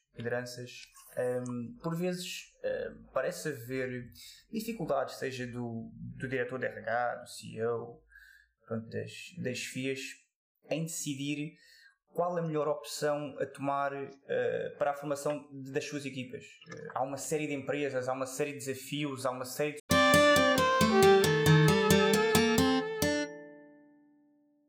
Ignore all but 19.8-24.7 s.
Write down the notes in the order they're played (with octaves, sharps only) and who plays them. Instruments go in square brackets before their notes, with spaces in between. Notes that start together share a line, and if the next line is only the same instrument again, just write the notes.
[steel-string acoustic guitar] C4 [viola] D5
[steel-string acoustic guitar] D4
C4
[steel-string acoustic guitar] A#3 [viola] C5
[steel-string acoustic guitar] A3
[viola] G4
[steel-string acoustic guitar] G3
[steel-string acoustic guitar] D#3 [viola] A4
[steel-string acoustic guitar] D#3
G3
G3
A#3
A#3
C4
D4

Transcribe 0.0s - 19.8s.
lideranças, hum, por vezes hum, parece haver dificuldades, seja do, do diretor de RH, do CEO, pronto, das, das FIAs, em decidir qual a melhor opção a tomar uh, para a formação das suas equipas. Uh, há uma série de empresas, há uma série de desafios, há uma série de